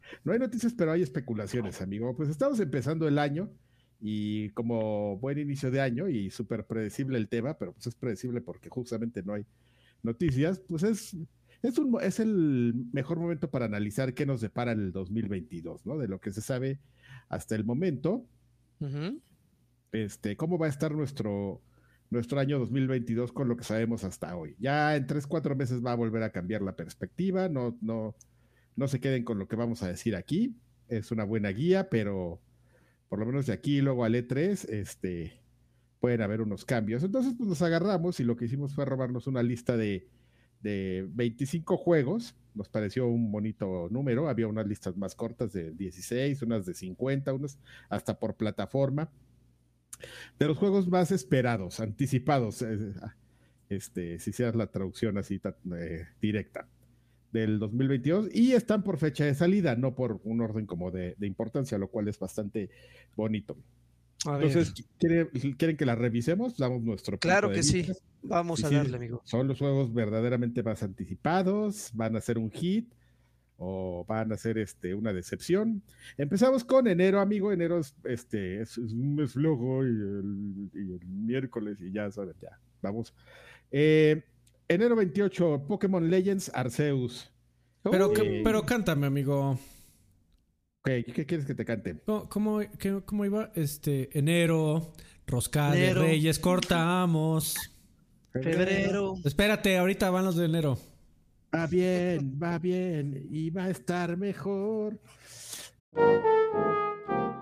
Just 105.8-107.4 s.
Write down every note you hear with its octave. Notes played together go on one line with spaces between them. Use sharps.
G#1 F#2 D#3 A#4
A4
G#1 G2 E3 A3 G#4
C#2 C3 F3 A#3 G4